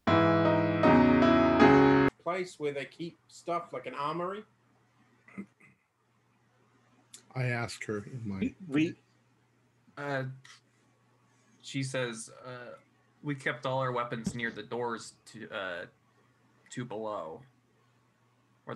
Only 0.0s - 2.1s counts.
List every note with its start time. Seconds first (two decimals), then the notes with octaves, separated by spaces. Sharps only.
0.07 G#2 E3 E4
0.45 D#4
0.83 E2 C#3 F#3 D#4
1.22 E4
1.60 C#2 C#3 F#3 G#4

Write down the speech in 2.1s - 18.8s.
place where they keep stuff like an armory? I asked her in my We uh, she says uh, we kept all our weapons near the doors to uh, to below, where